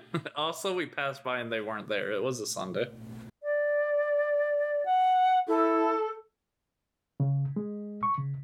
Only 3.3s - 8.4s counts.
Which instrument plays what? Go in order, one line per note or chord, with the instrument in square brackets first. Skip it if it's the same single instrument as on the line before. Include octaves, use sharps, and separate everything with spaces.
[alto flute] D5
F#5
[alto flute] E4 [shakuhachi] A4
[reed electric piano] C#3
G#3
C#6
C#3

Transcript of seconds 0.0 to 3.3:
also, we passed by and they weren't there. It was a Sunday.